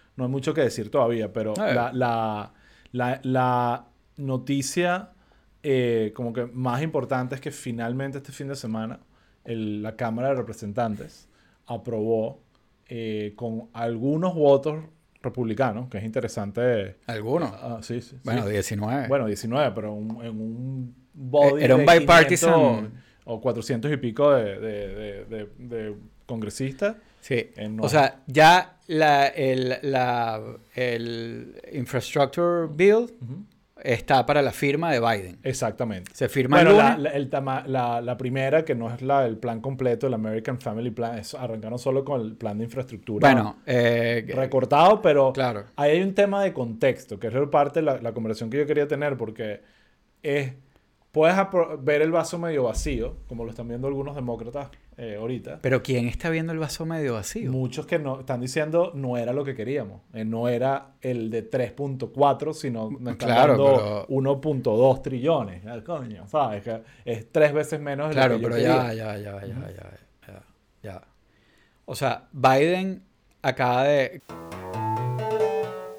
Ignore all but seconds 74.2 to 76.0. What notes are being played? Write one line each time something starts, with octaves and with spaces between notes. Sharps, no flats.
E2
F#2
A2
B2
A3
A3
G3
F#3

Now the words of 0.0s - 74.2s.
no hay mucho que decir todavía, pero la, la noticia eh, como que más importante es que finalmente este fin de semana el- la Cámara de Representantes aprobó eh, con algunos votos republicanos, que es interesante. Algunos. Ah, sí, sí, sí. Bueno, 19. Bueno, 19, pero un- en un body Era un bipartisan. 500 o 400 y pico de, de, de, de- de congresistas. Sí. O sea, ya la, el, la, el Infrastructure Bill está para la firma de Biden. Exactamente. Se firma Bueno, el la, lunes. la- el tama- la- la primera, que no es la, el plan completo, el American Family Plan, es, arrancaron solo con el plan de infraestructura. bueno, eh, recortado, pero Claro. ahí hay un tema de contexto, que es parte de la, la conversación que yo quería tener, porque es, puedes ver el vaso medio vacío, como lo están viendo algunos demócratas eh, ahorita. pero ¿quién está viendo el vaso medio vacío? Muchos que no están diciendo no era lo que queríamos, eh, no era el de 3.4, sino nos están Claro, dando 1.2 trillones. Coño, ¿sabes? Que es tres veces menos de Claro, lo que pero ya, ya, ya, ya, ya, ya, ya. O sea, Biden acaba de...